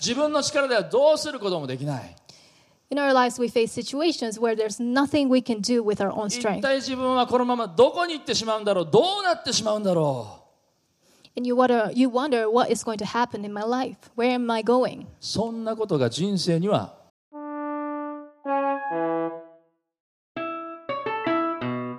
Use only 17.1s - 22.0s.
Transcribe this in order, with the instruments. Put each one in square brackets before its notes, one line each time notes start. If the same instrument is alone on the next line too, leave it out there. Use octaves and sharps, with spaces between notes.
[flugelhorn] D4
[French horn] C#4 [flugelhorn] G#5
[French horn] E3
[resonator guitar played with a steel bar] E4
C#5
A4
E4
B2